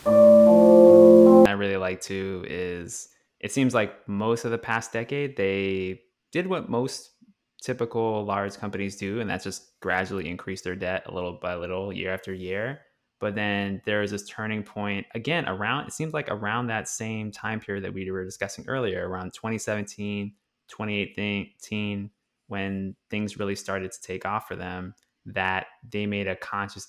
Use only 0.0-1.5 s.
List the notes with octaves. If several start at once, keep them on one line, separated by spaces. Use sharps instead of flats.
A2 D5
F3
A2
C4